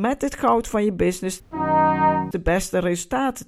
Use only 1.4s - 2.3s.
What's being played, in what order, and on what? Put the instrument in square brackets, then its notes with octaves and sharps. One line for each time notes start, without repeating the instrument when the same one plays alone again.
[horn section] F#2 D#3 F#3 D#4